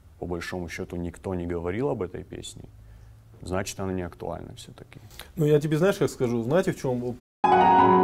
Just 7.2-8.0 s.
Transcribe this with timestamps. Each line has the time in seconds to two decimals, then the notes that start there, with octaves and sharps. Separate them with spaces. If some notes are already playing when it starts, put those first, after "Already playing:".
7.44 F#3 G#5
7.52 F#5
7.61 E2 A#5
7.78 F#3 B5